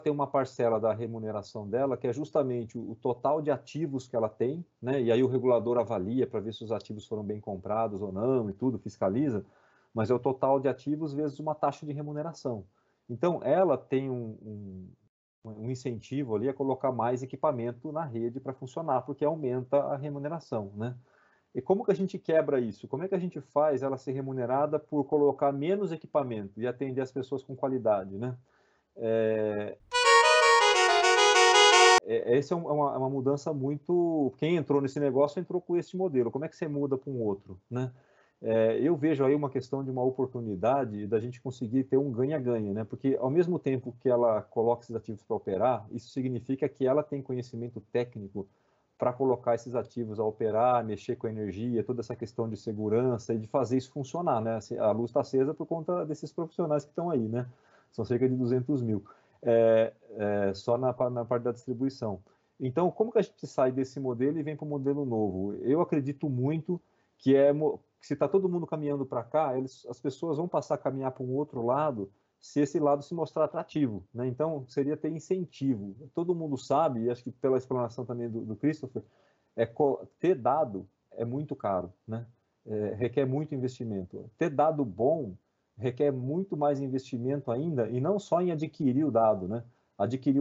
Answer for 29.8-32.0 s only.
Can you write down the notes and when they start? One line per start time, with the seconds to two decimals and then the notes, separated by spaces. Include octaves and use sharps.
29.94 B4
30.04 A#4 C#5
30.23 B4 D#5
30.41 A#4 C#5
30.60 G#4 B4
30.74 F#4 A#4
30.88 F4 G#4
31.02 F#4 A#4
31.16 G#4 B4
31.34 F#4 A#4
31.53 G#4 B4
31.72 F#4 A#4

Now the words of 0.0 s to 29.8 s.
tem uma parcela da remuneração dela que é justamente o, total de ativos que ela tem, né? E aí o regulador avalia para ver se os ativos foram bem comprados ou não e tudo, fiscaliza, mas é o total de ativos vezes uma taxa de remuneração. Então ela tem um, um, um incentivo ali a colocar mais equipamento na rede para funcionar, porque aumenta a remuneração, né? E como que a gente quebra isso? Como é que a gente faz ela ser remunerada por colocar menos equipamento e atender as pessoas com qualidade, né? É,